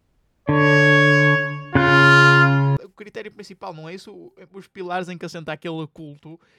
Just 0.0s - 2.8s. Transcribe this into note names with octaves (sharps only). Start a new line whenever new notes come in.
D3 C#5
C#3 F4 F#6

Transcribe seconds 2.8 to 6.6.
critério principal, não é isso os pilares em que assenta aquele culto.